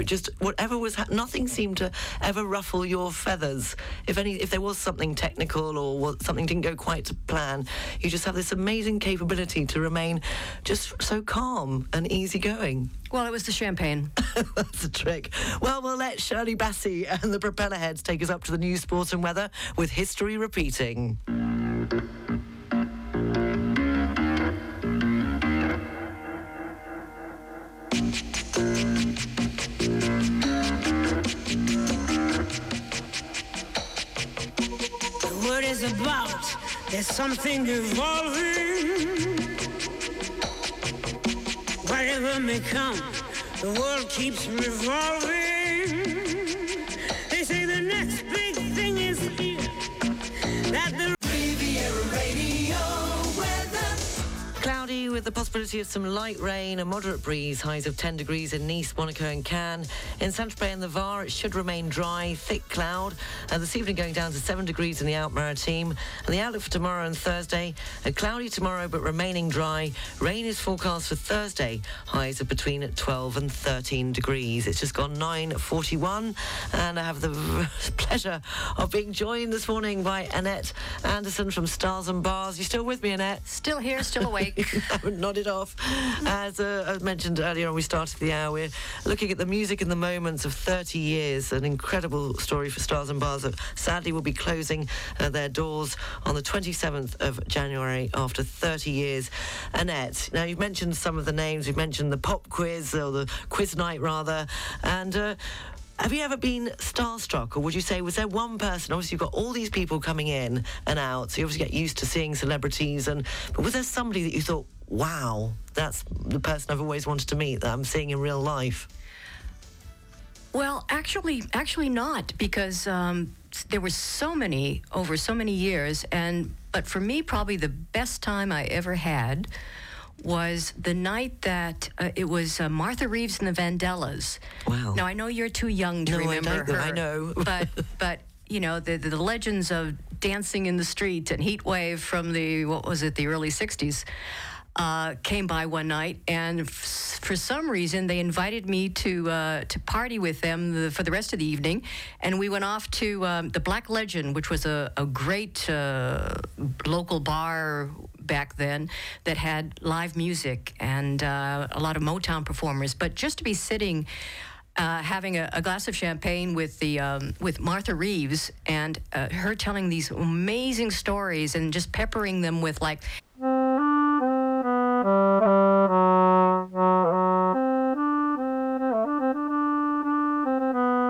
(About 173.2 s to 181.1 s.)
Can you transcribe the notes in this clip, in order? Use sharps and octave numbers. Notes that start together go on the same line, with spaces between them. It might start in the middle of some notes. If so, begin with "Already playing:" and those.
C4
D4
C4
B3
G3
A3
G3
F#3
F#3
E3
F#3
C4
D4
C4
C4
A3
D4
C4
D4
D4
D4
C4
C4
B3